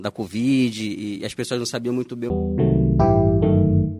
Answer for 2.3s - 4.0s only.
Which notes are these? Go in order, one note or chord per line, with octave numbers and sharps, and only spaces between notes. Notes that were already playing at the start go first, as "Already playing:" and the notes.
Already playing: E2 G3 B3
C2 C3 D#3 F#3 A3
A1 G2 E3 E4 G4
G1 F#2 D#3 A3